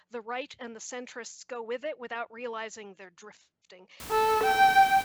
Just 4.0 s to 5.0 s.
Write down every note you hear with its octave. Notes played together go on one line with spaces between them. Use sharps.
A4
G5